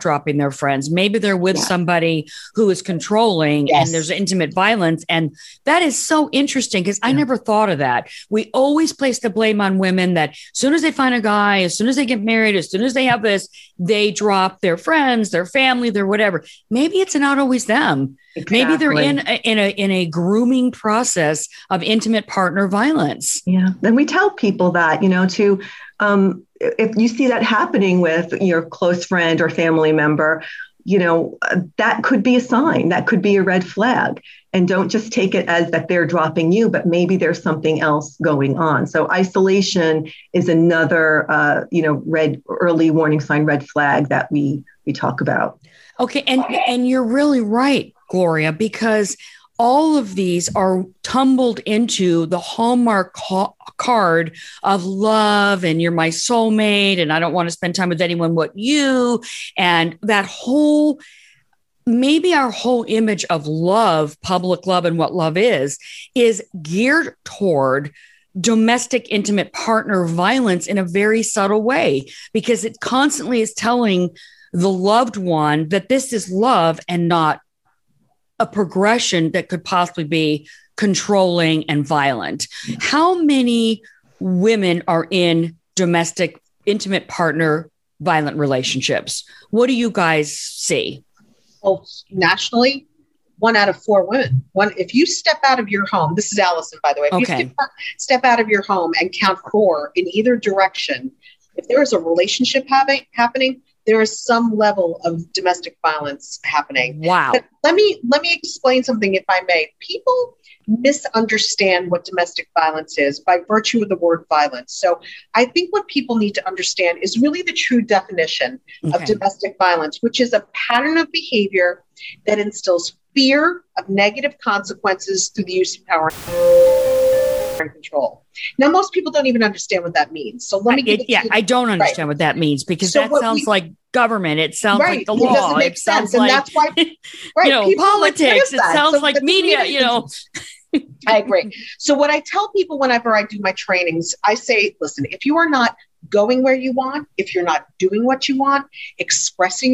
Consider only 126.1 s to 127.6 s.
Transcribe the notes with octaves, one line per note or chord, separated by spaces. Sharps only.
F3
D4
C4
D4
G#4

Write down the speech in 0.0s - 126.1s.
dropping their friends. Maybe they're with yeah. somebody who is controlling yes. and there's intimate violence. And that is so interesting because yeah. I never thought of that. We always place the blame on women that as soon as they find a guy, as soon as they get married, as soon as they have this, they drop their friends, their family, their whatever. Maybe it's not always them. Exactly. Maybe they're in a, in a in a grooming process of intimate partner violence. Yeah, and we tell people that you know to um, if you see that happening with your close friend or family member, you know that could be a sign. That could be a red flag. And don't just take it as that they're dropping you, but maybe there's something else going on. So isolation is another, uh, you know, red early warning sign, red flag that we we talk about. Okay, and and you're really right, Gloria, because all of these are tumbled into the hallmark ca- card of love and you're my soulmate and I don't want to spend time with anyone but you and that whole maybe our whole image of love, public love and what love is is geared toward domestic intimate partner violence in a very subtle way because it constantly is telling the loved one that this is love and not a progression that could possibly be controlling and violent. How many women are in domestic intimate partner violent relationships? What do you guys see? Well, nationally, one out of four women. One, if you step out of your home, this is Allison, by the way. If okay. you step, step out of your home and count four in either direction, if there is a relationship having, happening, there is some level of domestic violence happening. Wow. But let me let me explain something if I may. People misunderstand what domestic violence is by virtue of the word violence. So I think what people need to understand is really the true definition okay. of domestic violence, which is a pattern of behavior that instills fear of negative consequences through the use of power